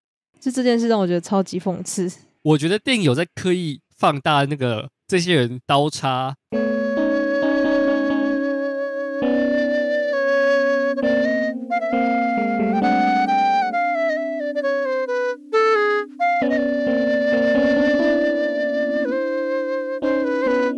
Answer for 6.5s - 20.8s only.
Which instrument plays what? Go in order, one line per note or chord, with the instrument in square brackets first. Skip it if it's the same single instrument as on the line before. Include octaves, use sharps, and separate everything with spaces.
[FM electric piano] A3 B3 [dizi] C#5
[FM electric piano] C#4 D#4
C#4 D#4
C#4 D#4
C#4 D#4
C#4 D#4
[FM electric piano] B3 C#4 [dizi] D5
[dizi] C#5
C#5
[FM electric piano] A#3 C4 [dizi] D5
[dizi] D#5
F5
E5
[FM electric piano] A#3 C4 [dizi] F5
[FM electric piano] G#3 A#3
G3 A3
[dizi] G5
[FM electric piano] C4 D4 [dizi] F#5
[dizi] G5
F#5
F5
E5
D#5
E5
D5
D5
C#5
C5
B4
A4
G#4
F5
[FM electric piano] B3 C#4 [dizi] D5
[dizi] D#5
D5
[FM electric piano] A#3 C4
A#3 C4
B3 C#4
C4 D4
D4 E4
[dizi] B4
C5
[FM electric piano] C#4 D#4 [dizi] C5
[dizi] B4
C5
[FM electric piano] B3 C#4 [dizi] B4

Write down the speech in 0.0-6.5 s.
就这件事让我觉得超级讽刺。我觉得电影有在刻意放大那个这些人刀叉